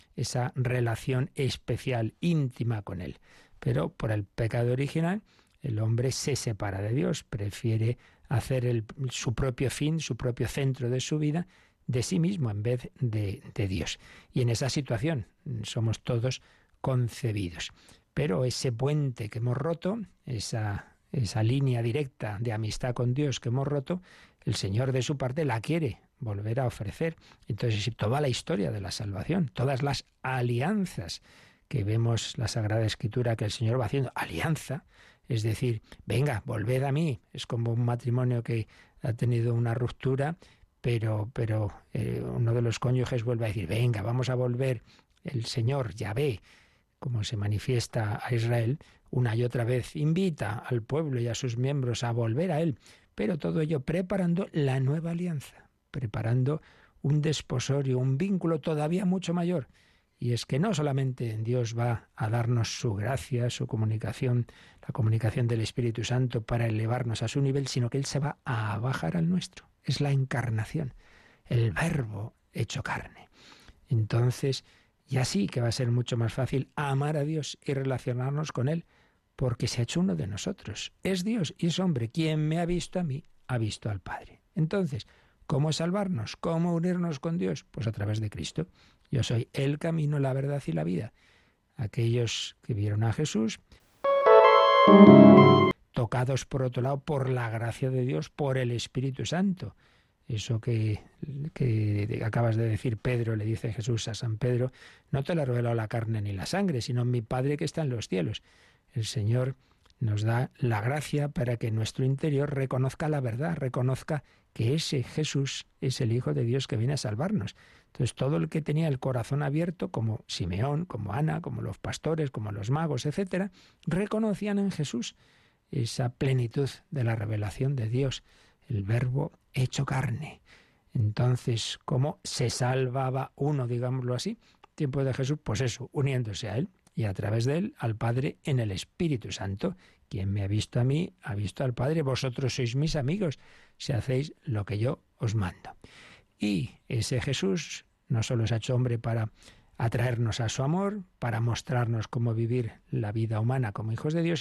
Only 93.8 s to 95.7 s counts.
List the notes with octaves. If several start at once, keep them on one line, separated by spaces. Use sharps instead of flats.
C#5
A4 B4 C#5 E5
C#5 C6
G3 G#3 D#4
G#2 C#3 F#3 E4
C6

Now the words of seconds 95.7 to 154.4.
tocados por otro lado por la gracia de Dios, por el Espíritu Santo. Eso que, acabas de decir, Pedro, le dice Jesús a San Pedro, no te lo ha revelado la carne ni la sangre, sino mi Padre que está en los cielos. El Señor nos da la gracia para que nuestro interior reconozca la verdad, reconozca que ese Jesús es el Hijo de Dios que viene a salvarnos. Entonces todo el que tenía el corazón abierto, como Simeón, como Ana, como los pastores, como los magos, etcétera, reconocían en Jesús esa plenitud de la revelación de Dios el verbo hecho carne. Entonces, ¿cómo se salvaba uno, digámoslo así? Tiempo de Jesús, pues eso, uniéndose a Él y a través de Él al Padre en el Espíritu Santo. Quien me ha visto a mí, ha visto al Padre. Vosotros sois mis amigos si hacéis lo que yo os mando. Y ese Jesús no solo se ha hecho hombre para atraernos a su amor, para mostrarnos cómo vivir la vida humana como hijos de Dios,